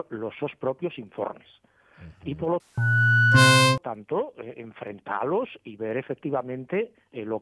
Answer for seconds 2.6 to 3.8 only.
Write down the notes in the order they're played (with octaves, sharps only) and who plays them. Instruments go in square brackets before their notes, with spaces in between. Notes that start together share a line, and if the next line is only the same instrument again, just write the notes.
[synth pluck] A#2 [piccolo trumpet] F#6
[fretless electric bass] C3 [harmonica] C5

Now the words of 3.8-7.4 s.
tanto eh, enfrentarlos y ver efectivamente eh, lo